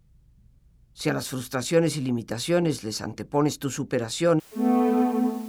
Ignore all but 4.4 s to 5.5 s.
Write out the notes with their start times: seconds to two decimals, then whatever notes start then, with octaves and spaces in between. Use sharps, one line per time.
4.55 A3 B3